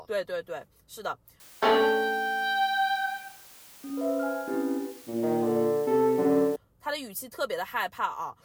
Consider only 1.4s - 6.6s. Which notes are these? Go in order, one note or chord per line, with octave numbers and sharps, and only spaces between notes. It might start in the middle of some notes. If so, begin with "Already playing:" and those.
A3 C#4 D4 G5
C#4
B4 C5 E5
G#5 F6
C4 C#4 E4 G4 B4
A#2
D#3
D3
C3 A4
F#2 D3